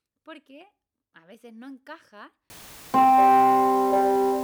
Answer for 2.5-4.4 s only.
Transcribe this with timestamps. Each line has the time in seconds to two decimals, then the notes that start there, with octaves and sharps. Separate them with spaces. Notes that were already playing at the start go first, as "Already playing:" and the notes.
2.94 C4
3.18 G3
3.92 G3